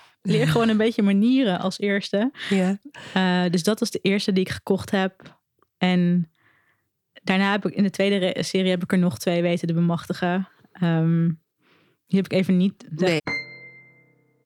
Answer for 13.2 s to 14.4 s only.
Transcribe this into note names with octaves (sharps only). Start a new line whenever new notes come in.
C7